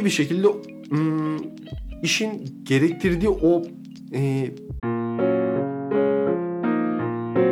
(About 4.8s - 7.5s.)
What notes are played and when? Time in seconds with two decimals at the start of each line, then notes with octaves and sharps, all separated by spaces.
4.83 A#2
5.19 F#3 C#4
5.55 C#3
5.91 G#3 C#4
6.27 F3
6.63 A#3 D#4
6.99 A#2
7.36 F#3 C4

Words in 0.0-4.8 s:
bir şekilde ım, işin gerektirdiği o e,